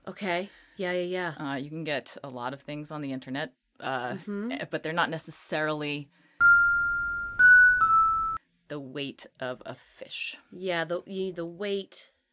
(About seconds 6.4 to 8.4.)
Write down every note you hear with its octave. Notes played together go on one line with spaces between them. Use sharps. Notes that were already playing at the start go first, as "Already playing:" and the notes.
F6
F#6
E6